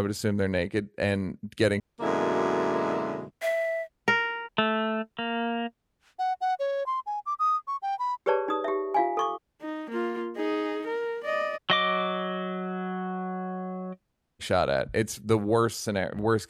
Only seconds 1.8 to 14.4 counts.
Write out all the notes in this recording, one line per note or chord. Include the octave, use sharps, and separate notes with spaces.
F#2 B2 D3 G#3 A#3 E4
E5
A#4
A3
A#3
F#5
F#5
C#5
C6
G#5
D6
D#6
C#6
G5
B5
G4 G#4 B4 C#5 D5 A5
D#4 D#6
G4 E5
F4 F5 G#5
A4 C#6 D6
D#4
A#3 F4
D#4 G#4
A#4
D5 D#5
F#3 D#5 D6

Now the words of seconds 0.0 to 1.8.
would assume they're naked and getting